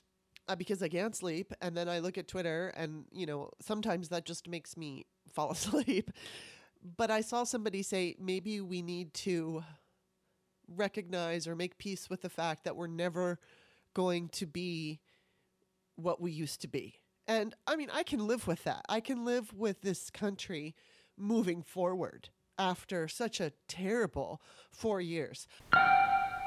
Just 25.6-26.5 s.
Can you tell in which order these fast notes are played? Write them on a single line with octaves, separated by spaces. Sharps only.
F6 F#5 G5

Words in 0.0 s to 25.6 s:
uh, because I can't sleep and then I look at Twitter and you know, sometimes that just makes me fall asleep. But I saw somebody say maybe we need to recognize or make peace with the fact that we're never going to be what we used to be. And I mean, I can live with that. I can live with this country moving forward after such a terrible four years.